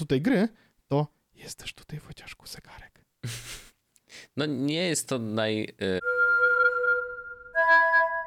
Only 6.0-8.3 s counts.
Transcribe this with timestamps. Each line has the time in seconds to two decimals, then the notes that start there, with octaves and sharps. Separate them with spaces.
6.02 B4 F6
7.55 E5 B5 G#6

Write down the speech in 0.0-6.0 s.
tutaj gry, to jest też tutaj Wojciaszku zegarek. No nie jest to naj, e,